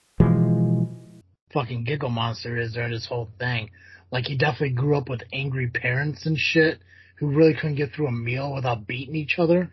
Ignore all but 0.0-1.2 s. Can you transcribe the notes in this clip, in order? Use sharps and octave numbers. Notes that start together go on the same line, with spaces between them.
B2 E3 F3 G#3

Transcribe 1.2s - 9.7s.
fucking Giggle Monster is during this whole thing. Like he definitely grew up with angry parents and shit who really couldn't get through a meal without beating each other.